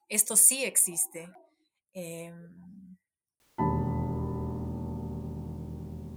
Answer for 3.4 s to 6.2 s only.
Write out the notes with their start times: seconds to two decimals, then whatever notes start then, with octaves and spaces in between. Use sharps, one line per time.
3.58 E1 D#2 A5 B5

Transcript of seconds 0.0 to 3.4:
esto sí existe. Em,